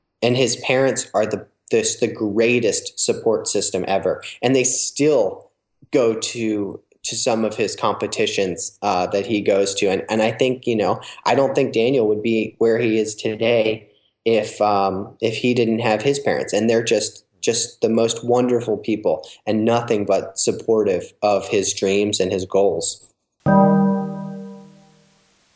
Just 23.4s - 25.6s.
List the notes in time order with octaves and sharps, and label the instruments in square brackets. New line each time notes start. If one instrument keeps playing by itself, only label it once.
[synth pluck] D#3 G3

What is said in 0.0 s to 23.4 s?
and his parents are the this the greatest support system ever, and they still go to to some of his competitions uh, that he goes to, and and I think you know I don't think Daniel would be where he is today if um, if he didn't have his parents, and they're just just the most wonderful people and nothing but supportive of his dreams and his goals.